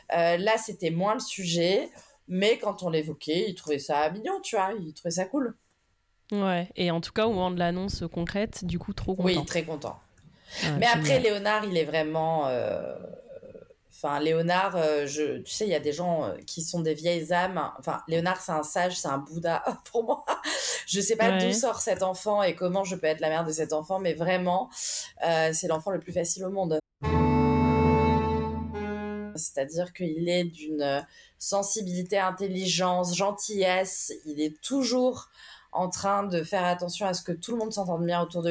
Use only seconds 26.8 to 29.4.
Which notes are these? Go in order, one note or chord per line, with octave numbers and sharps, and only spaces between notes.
E2 D3 A3
G#3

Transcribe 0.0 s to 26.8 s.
Euh, là, c'était moins le sujet. Mais quand on l'évoquait, il trouvait ça mignon, tu vois, il trouvait ça cool. Ouais, et en tout cas, au moment de l'annonce concrète, du coup, trop content. Oui, très content. Ah, mais après, Léonard, il est vraiment. Euh, enfin, Léonard, euh, je... tu sais, il y a des gens euh, qui sont des vieilles âmes. Enfin, Léonard, c'est un sage, c'est un Bouddha pour moi. Je sais pas d'où sort cet enfant et comment je peux être la mère de cet enfant, mais vraiment, c'est l'enfant le plus facile au monde.